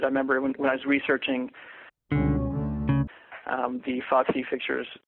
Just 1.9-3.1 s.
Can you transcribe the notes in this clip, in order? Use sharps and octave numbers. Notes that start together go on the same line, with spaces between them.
C#2 B2 D3 G3 C#4
D2 D3 A3
C#3